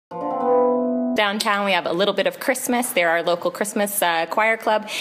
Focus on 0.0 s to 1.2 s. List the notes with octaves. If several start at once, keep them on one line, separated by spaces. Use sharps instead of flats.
F3
D3
C4
B3
E4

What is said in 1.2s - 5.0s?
downtown. We have a little bit of Christmas. They're our local Christmas uh, choir club.